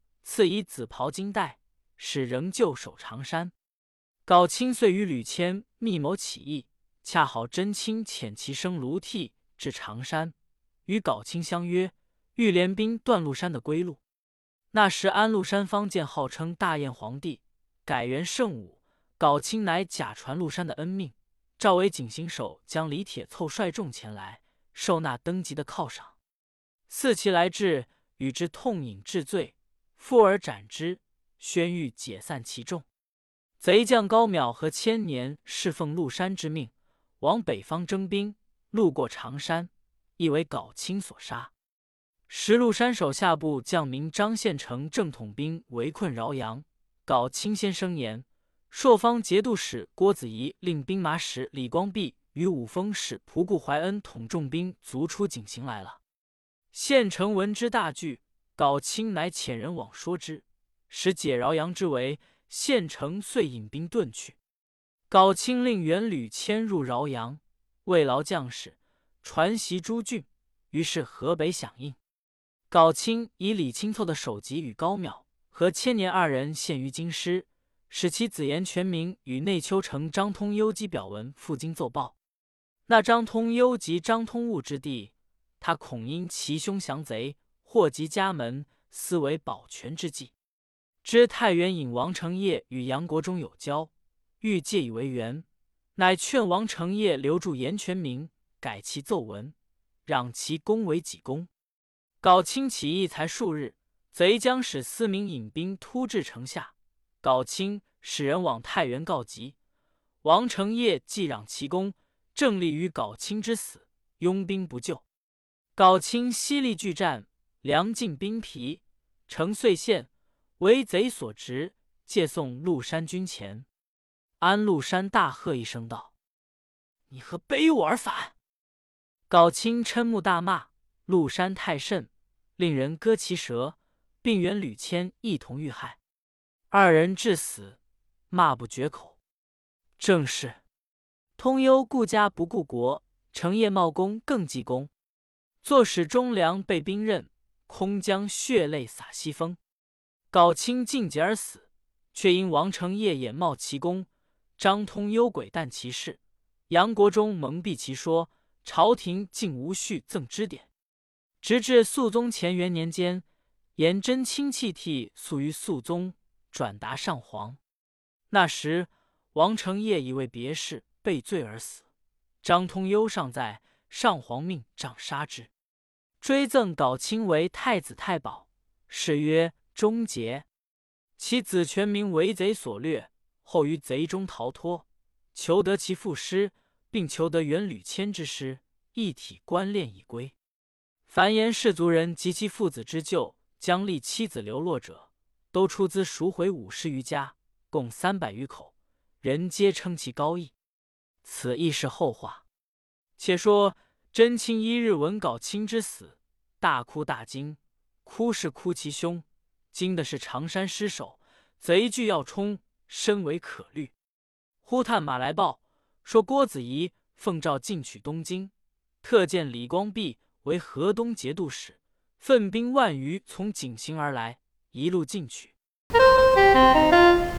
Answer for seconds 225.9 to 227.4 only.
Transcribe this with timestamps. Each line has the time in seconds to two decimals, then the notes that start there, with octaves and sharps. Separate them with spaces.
225.94 A#4
225.99 C5
226.18 C5
226.36 G4
226.54 C4
226.74 D#4
226.92 F4